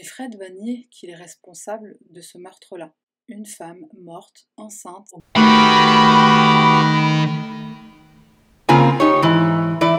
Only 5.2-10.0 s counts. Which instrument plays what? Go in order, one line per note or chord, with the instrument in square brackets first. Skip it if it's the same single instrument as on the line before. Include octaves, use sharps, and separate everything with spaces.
[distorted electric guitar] D#3 [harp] A3 [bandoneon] F#4 G4 B4 [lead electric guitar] B5
[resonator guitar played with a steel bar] C#3 A#3 C4 F4 A#4 G#5
D#4 G4 C#5
G#2 E3
E3 E4 D5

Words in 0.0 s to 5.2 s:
Fred va nier qu'il est responsable de ce meurtre-là. Une femme morte, enceinte, au